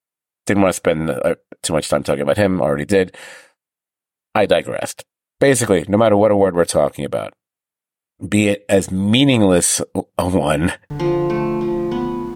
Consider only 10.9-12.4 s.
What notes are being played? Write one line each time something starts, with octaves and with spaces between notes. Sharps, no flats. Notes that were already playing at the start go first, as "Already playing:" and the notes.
Already playing: D3
F3
A3
F3
B3